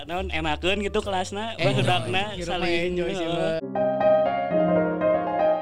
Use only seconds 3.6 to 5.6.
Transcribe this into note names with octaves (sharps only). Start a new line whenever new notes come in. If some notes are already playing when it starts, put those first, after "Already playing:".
Already playing: C3 G3 C#4
D#5 G5
D#5 G5
C#5 F5
F3 G#3 D#4 D#5
F5
C5 D#5
A#4 C#5
C5 D#5
C#5 F5
F5 G#5
D#5 G5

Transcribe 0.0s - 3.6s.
Naon enakeun gitu kelasna, bahudakna saling enjoy sih.